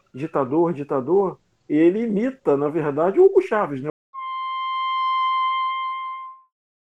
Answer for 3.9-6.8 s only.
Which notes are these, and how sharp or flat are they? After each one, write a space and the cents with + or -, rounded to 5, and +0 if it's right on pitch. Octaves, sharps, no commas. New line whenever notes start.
C6 +5